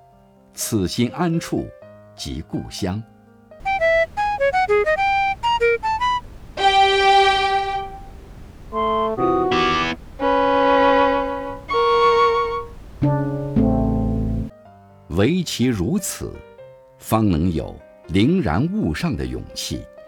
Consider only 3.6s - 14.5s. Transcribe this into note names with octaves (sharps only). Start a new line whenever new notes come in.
G5
E5
G#5
C#5
F#5
G#4
D#5
G5
A#5
A#4
A5
B5
G4 G5
A3 C6
C3 E3 F3 F#4 D#6
D#3 B3 E4 G4 D6
C#4 B4
A#4 C#6
C#3 D4
A1 A3 C4